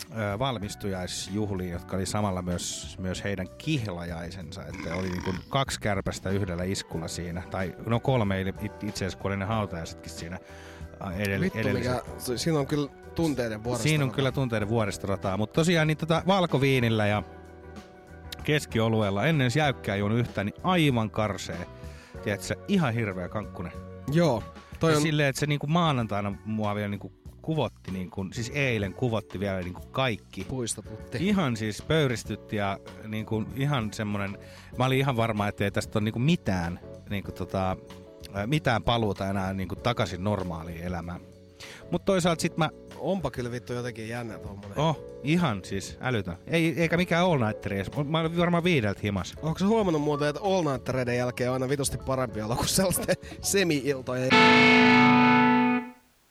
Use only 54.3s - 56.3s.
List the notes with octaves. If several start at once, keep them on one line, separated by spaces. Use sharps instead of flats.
B3 A4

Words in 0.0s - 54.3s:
valmistujaisjuhliin, jotka oli samalla myös, myös heidän kihlajaisensa, että oli niin kuin kaksi kärpästä yhdellä iskulla siinä, tai no kolme itse asiassa, kun oli ne hautajaisetkin siinä edell- edelliset. mikä, siinä on kyllä tunteiden vuodesta. Siinä on kyllä tunteiden vuoristorataa, mutta tosiaan niin tota valkoviinillä ja keskiolueella ennen jäykkää juonut yhtään, niin aivan karsee. Tiedätkö, ihan hirveä kankkunen. Joo. Toi Ja on, silleen, että se niinku maanantaina mua vielä niinku kuvotti, niinku, siis eilen kuvotti vielä niinku kaikki. puistotutti. Ihan siis pöyristytti ja niinku, ihan semmonen, mä olin ihan varma, että ei tästä ole niinku mitään, niinku tota, ää, mitään paluuta enää niinku takaisin normaaliin elämään. Mutta toisaalta sit mä Onpa kyllä vittu jotenkin jännä tommonen. Oh, ihan siis älytön. Ei, eikä mikään all nighteri edes. Mä olin varmaan viideltä himas. Onko huomannut muuten, että all nightereiden jälkeen on aina vitusti parempi olla kuin sellaisten semi-iltojen